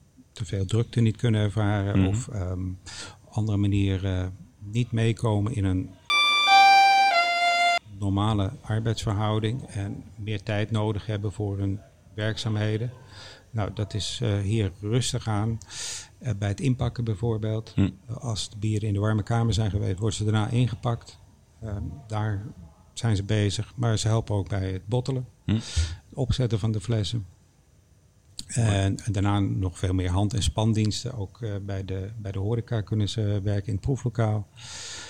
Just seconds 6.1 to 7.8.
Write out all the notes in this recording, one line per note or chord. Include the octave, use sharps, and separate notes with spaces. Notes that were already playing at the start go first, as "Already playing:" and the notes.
Already playing: D6
G5
F5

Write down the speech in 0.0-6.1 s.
te veel drukte niet kunnen ervaren, Mhm. of op andere manier eh, niet meekomen in een